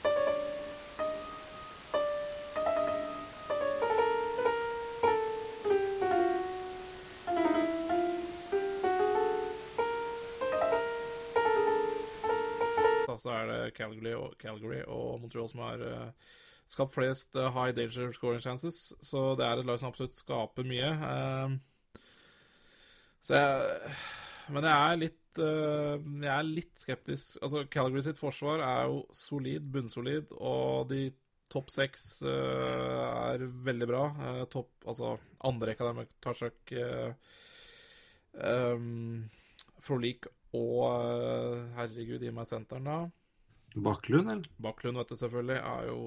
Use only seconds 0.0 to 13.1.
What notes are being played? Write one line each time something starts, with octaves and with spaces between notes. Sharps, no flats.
D5
C#5
D5
D#5
D5
D#5
E5
D#5
D#5
D5
C#5
A#4
A4
A#4
B4
A#4
A#4
A4
G#4
G4
F#4
F4
F#4
F4
E4
D#4
E4
F4
G4
F#4
G#4
A4
A#4
C5
D#5
E5
A#4
A#4
A4
G#4
A4
A4
A#4
A#4
A4
A#4